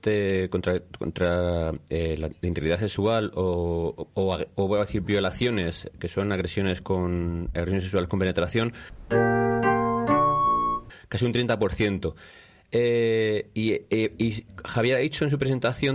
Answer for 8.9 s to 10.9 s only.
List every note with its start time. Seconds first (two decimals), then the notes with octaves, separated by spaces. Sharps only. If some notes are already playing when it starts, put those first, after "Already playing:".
9.11 A#2 A#3 G4
9.63 G4 C6
10.07 D3 D4 F#4 C#6
10.43 A#1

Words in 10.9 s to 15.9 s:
casi un 30%. Eh, eh, y, Javier ha dicho en su presentación